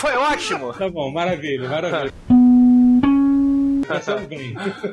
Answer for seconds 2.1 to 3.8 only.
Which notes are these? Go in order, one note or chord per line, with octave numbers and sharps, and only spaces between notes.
B3
C#4